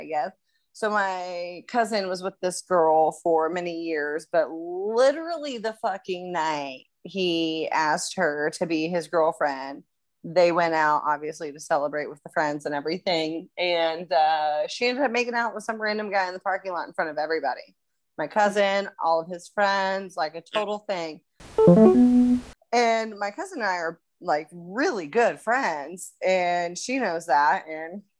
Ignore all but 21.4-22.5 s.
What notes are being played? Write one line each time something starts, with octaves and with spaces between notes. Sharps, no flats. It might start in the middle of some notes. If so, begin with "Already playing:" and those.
A4
F3
A3
F#4
B3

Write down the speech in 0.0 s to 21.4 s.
I guess. So my cousin was with this girl for many years, but literally the fucking night he asked her to be his girlfriend. They went out obviously to celebrate with the friends and everything, and uh, she ended up making out with some random guy in the parking lot in front of everybody. my cousin, all of his friends, like a total thing.